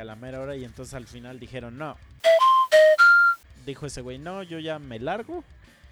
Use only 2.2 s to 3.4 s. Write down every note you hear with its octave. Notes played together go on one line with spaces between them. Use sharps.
E5
C6
D#5
F6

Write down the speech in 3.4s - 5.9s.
dijo ese güey, no, yo ya me largo,